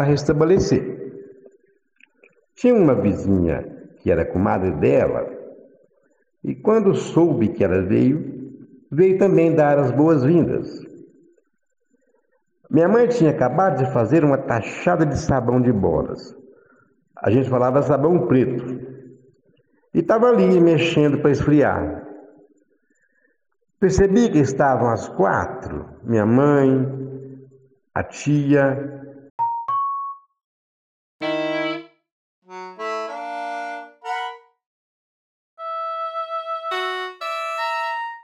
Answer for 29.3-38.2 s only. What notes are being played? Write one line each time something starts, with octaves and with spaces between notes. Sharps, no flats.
A#5
C#6
D#3 E4
F#3
A3 E4
A#3 D4
A#4 F#5 B5
E5
F#4
D5 E5
A#5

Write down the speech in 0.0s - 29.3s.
restabelecer. Tinha uma vizinha que era comadre dela, e quando soube que ela veio, veio também dar as boas-vindas. Minha mãe tinha acabado de fazer uma tachada de sabão de bolas. A gente falava sabão preto. E estava ali mexendo para esfriar. Percebi que estavam as quatro: minha mãe, a tia,